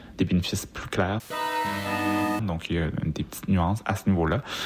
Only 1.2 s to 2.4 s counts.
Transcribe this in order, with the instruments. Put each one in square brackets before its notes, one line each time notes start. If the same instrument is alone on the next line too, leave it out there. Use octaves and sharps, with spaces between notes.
[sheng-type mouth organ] D#4 D#5 E5 [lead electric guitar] B4 B5 [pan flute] A#5
[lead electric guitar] G2
[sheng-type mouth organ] B3 D#5 A5 [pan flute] D#4